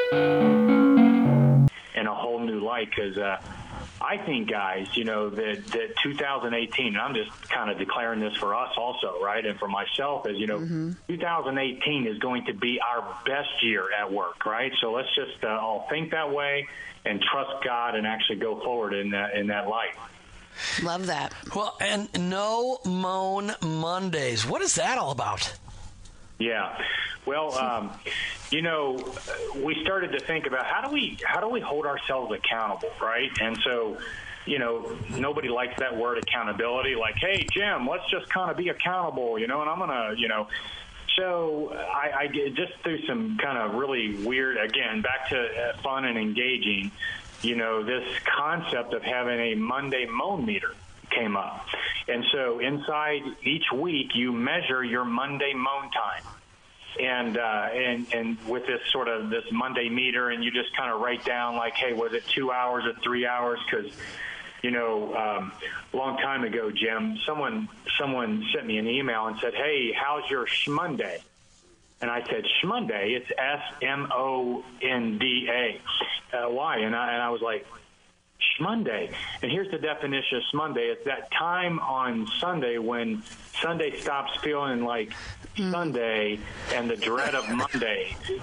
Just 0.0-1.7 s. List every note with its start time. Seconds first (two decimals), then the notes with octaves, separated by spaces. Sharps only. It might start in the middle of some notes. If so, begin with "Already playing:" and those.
Already playing: B4
0.12 D3
0.41 A3
0.69 C#4
0.97 A#3
1.25 C#3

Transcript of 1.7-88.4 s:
in a whole new light. Because uh, I think, guys, you know that that 2018. And I'm just kind of declaring this for us also, right, and for myself, is you know, 2018 is going to be our best year at work, right? So let's just uh, all think that way and trust God and actually go forward in that in that light. Love that. Well, and no moan Mondays. What is that all about? Yeah. Well, um, you know, we started to think about how do we how do we hold ourselves accountable, right? And so, you know, nobody likes that word accountability. Like, hey, Jim, let's just kind of be accountable, you know. And I'm gonna, you know. So I, I just through some kind of really weird, again, back to uh, fun and engaging. You know, this concept of having a Monday moan meter came up. And so inside each week, you measure your Monday moan time. And, uh, and, and with this sort of this Monday meter, and you just kind of write down like, hey, was it two hours or three hours? Because, you know, um, long time ago, Jim, someone, someone sent me an email and said, hey, how's your Monday? And I said, Schmonday, it's S M O N D A. Uh, why? And I, and I was like, Schmonday. And here's the definition of Schmonday it's that time on Sunday when Sunday stops feeling like Sunday and the dread of Monday